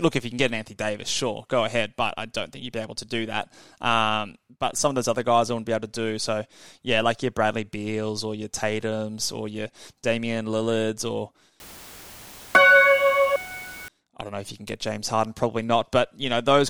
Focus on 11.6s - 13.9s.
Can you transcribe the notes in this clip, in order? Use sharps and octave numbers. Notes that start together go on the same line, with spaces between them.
C#5 F#5